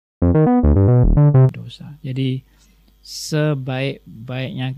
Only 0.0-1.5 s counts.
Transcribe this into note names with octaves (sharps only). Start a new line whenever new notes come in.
F2
D#3
B3
D2
G2
B2
D#1
D3
C3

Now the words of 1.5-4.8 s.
dosa. Jadi sebaik-baiknya